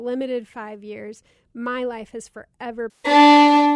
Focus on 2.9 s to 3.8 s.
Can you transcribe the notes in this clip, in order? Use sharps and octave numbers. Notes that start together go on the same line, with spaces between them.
D4